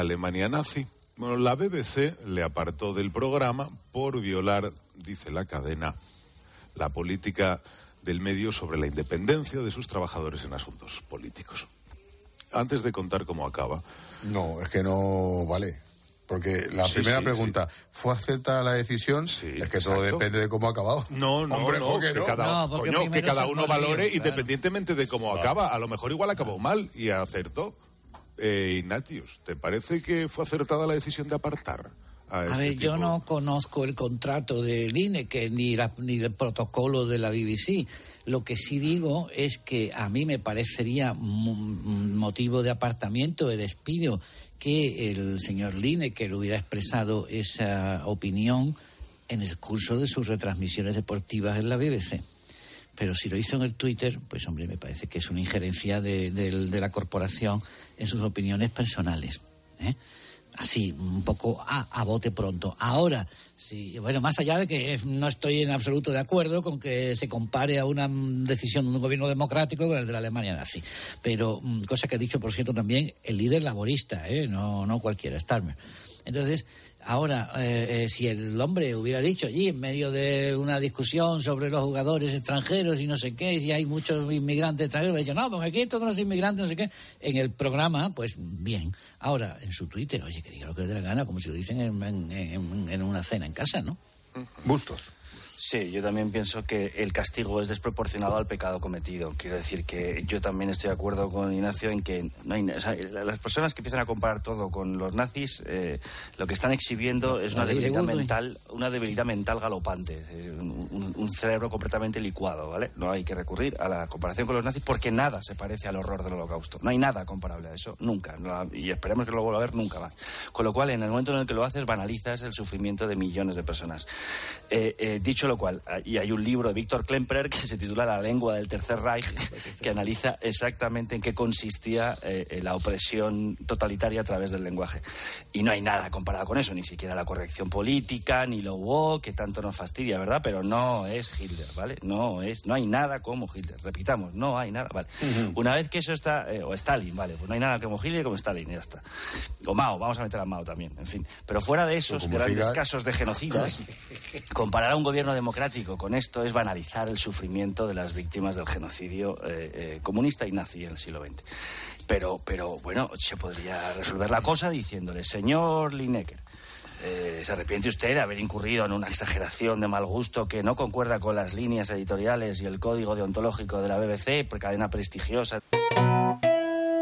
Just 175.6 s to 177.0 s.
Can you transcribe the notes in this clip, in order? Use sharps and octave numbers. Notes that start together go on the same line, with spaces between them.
A#4
A#4
B2 F#3 B4
E4